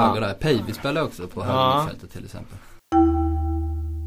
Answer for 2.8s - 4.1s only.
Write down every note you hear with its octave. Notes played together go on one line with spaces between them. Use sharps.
D#2 E4 G5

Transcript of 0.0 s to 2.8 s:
höger där. Päivi spelade också på Ja. högermittfältet till exempel.